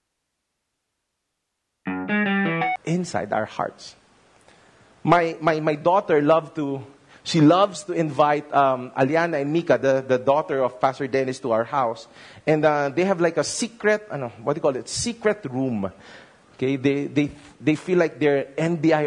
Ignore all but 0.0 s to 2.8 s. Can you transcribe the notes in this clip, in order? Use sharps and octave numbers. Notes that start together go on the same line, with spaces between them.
F#2
G#3
G3
E3
F#5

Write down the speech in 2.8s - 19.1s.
inside our hearts. My, my, my daughter loved to, she loves to invite um, Aliana and Mika, the, the daughter of Pastor Dennis, to our house. And uh, they have like a secret, ano, what do you call it? Secret room. Okay, they, they, they feel like they're NBI